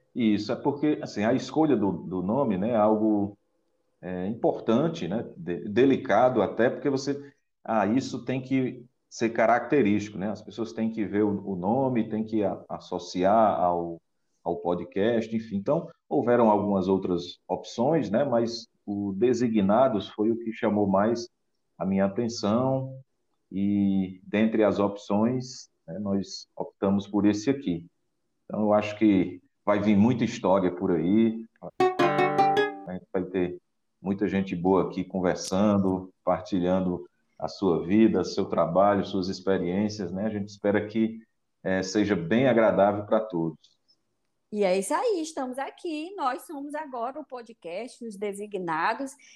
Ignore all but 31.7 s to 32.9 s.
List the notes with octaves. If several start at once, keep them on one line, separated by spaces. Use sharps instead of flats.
F#4
D3 G3 F4
F#4
G4
G#4